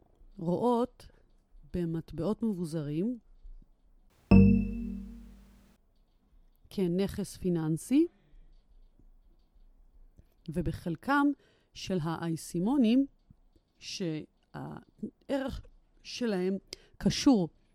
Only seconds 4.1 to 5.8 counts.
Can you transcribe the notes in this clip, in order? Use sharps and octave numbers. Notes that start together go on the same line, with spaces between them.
G1 G3 A#3 E7